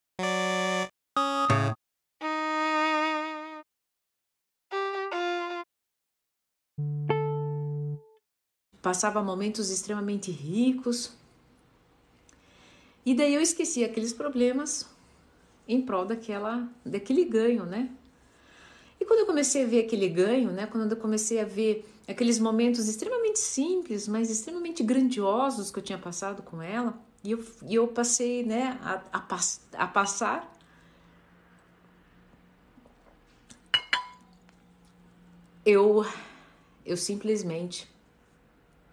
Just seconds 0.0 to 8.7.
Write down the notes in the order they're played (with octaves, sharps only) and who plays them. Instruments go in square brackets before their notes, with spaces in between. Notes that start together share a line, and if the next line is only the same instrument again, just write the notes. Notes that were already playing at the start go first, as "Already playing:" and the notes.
[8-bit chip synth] F#3 D5
[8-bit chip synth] C#4 [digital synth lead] D#6
[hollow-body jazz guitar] A2 [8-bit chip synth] C#3
[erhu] D#4
G4
F4
[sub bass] D3
[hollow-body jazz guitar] A4